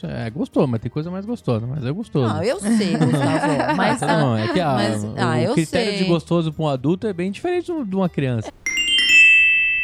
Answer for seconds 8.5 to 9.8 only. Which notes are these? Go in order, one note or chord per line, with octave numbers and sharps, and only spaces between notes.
C7
F7
G7
B6
E7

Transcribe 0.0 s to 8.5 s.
sei. É gostoso, mas tem coisa mais gostosa, mas é gostoso. Não, eu sei, Gustavo, mas... Ah, não, é que a- mas- o ah, eu critério sei. de gostoso pra um adulto é bem diferente de uma criança.